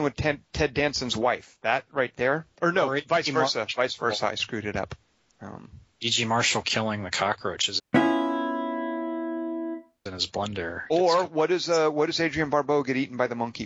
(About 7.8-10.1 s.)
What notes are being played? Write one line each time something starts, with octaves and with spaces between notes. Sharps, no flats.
B3 C#4 E4 F4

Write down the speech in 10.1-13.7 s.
in his blender. or what is uh what does Adrienne Barbeau get eaten by the monkey